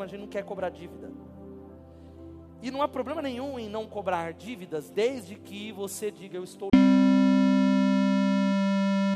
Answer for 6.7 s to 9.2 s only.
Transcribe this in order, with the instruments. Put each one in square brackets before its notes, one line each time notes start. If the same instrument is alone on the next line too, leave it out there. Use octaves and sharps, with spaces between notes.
[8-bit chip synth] G3 [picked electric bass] C4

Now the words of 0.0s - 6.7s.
A gente não quer cobrar dívida. E não há problema nenhum em não cobrar dívidas, desde que você diga eu estou